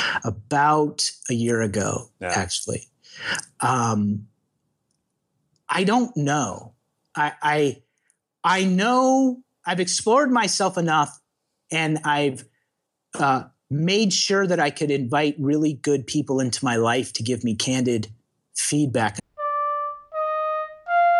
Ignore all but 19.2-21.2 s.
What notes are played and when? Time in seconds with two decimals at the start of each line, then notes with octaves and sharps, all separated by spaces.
19.39 D5
20.14 D#5
20.88 F5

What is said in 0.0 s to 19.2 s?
about a year ago, yeah. actually. Um, I don't know. I, I I know I've explored myself enough, and I've uh, made sure that I could invite really good people into my life to give me candid feedback